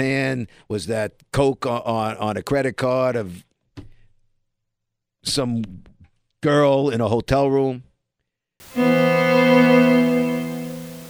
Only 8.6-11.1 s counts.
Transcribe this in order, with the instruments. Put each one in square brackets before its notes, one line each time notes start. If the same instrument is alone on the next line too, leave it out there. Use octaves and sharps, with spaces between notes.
[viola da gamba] E3 B3 C5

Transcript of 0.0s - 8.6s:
hand? Was that coke on, on, on a credit card of some girl in a hotel room?